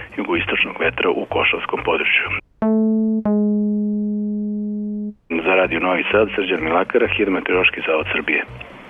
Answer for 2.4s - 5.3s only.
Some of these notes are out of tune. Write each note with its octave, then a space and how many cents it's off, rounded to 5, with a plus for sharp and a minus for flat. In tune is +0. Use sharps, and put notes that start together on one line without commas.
A3 -5
G#3 +10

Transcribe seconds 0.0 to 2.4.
jugoistočnog vetra u Košavskom području.